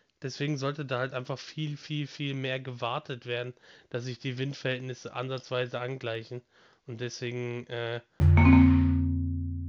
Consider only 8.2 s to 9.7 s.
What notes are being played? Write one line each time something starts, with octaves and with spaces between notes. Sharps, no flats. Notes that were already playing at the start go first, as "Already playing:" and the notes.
Already playing: F2 D3
A#3
C4
A#3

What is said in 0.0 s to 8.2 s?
Deswegen sollte da halt einfach viel, viel, viel mehr gewartet werden, dass sich die Windverhältnisse ansatzweise angleichen. Und deswegen äh,